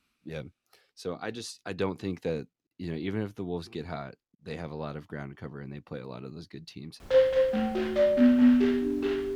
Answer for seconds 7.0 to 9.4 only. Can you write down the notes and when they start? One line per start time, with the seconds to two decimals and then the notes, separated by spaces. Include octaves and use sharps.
7.11 C5
7.33 C5
7.53 A3
7.75 F#4
7.96 D5
8.17 B3
8.38 B3
8.60 G4
8.81 D4
9.02 G4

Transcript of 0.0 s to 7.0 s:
Yeah. So I just I don't think that you know even if the Wolves get hot, they have a lot of ground to cover and they play a lot of those good teams.